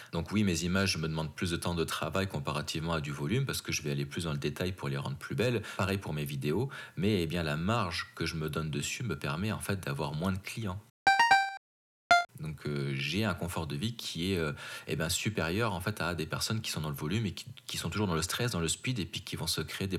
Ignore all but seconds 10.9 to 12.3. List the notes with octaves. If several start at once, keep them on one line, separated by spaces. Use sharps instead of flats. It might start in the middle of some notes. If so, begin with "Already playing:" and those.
G5
A#5
G5
F5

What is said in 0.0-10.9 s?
Donc oui, mes images me demandent plus de temps de travail comparativement à du volume parce que je vais aller plus dans le détail pour les rendre plus belles. Pareil pour mes vidéos, mais eh bien la marge que je me donne dessus me permet en fait d'avoir moins de clients.